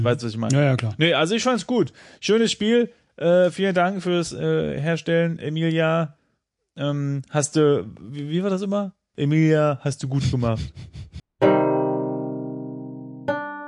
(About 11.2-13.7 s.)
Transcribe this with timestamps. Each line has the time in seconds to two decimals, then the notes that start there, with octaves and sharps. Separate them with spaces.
11.42 C3 D#3 G3
13.28 D4